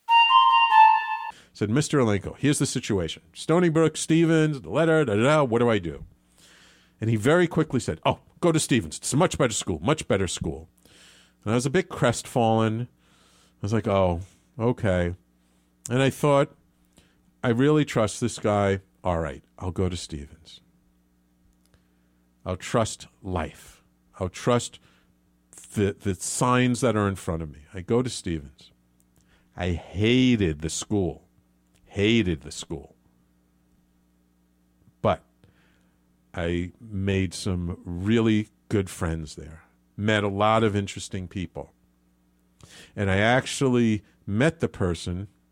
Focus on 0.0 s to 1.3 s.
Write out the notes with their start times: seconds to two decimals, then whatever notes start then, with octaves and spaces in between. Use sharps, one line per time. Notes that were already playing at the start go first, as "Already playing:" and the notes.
0.09 A#5
0.29 C6
0.50 A#5
0.70 A5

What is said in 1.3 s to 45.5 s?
said, Mr. Elenko, here's the situation. Stony Brook, Stevens, the letter, da, da, da, what do I do? And he very quickly said, Oh, go to Stevens. It's a much better school, much better school. And I was a bit crestfallen. I was like, Oh, okay. And I thought, I really trust this guy. All right, I'll go to Stevens. I'll trust life. I'll trust the, the signs that are in front of me. I go to Stevens. I hated the school hated the school. But I made some really good friends there, met a lot of interesting people. And I actually met the person